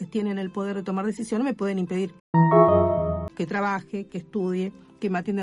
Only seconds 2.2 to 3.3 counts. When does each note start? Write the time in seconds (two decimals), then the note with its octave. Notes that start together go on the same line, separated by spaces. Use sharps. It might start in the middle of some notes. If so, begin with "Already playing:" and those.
2.34 E3 A#5
2.51 F4 G#4 E5 C#6
2.67 F#2 D#5
2.97 E2